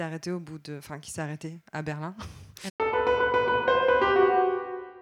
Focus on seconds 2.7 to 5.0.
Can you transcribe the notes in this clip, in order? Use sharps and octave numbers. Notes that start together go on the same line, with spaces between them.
A4
B4
B4
B4
B4
B4
C5
B4
G4
F#4